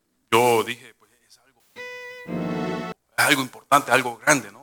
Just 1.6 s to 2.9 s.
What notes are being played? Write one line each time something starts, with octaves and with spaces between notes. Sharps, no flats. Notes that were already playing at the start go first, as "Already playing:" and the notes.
B4
G1 D#3 F3 A#3 F#4 A4 E5